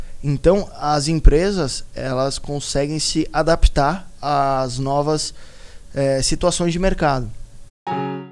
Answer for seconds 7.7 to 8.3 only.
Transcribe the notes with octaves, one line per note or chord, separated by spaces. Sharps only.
C#3 F#3 G#5 A#5